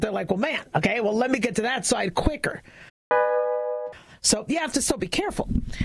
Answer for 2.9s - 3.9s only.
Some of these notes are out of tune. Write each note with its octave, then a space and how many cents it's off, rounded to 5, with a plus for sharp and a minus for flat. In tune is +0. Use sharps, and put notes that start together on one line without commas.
B4 +5 D#5 -45 G#5 +0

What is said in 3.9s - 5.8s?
So you have to still be careful.